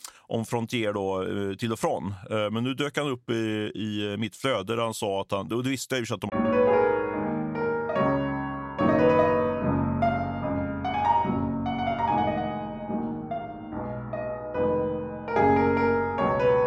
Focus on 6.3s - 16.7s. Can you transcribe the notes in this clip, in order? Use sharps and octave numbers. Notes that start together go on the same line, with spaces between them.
A#1 G#2 F#3 C#5
C#5
B4
G#4
A#4
D#2 D#3 G#3
A#4
D#5
C#2 C#3 F#3 C#5
F#1 F#2 D#3 F#3 C#5
D#5
B4
B4
D#5
F#1 F#2 C#3 F3 G#3
F5
F2 C#3 G#3
F#5
G#5
A#5
F#1 F2 C#3 F#3
F#5
F#5
F5
A#5
F1 F2 D#3 G#3 G#5
F#5
D#5
F#5
A#1 G#2 D#3 F#3
F5
B1 B2 G#3
D#5
F1 F2 D#3 G#3 B4
A#4
F#1 F#2 C#3 G#4
A#4
A#4
C#2 B2 F#3 C#5
B4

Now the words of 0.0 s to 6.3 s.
om Frontier då, eh, till och från. Eh, men nu dök han upp i, i mitt flöde där han sa att han, och det visste jag ju att de